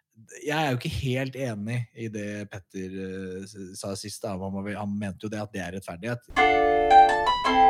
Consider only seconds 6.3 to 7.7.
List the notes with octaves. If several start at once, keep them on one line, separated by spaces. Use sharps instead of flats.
D4 F4 A4 F#5
G5
A5
B5
C4 E4 A4 C6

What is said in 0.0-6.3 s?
jeg er jo ikke helt enig i det Petter uh, sa sist. Da. Han mente jo det at det er rettferdighet.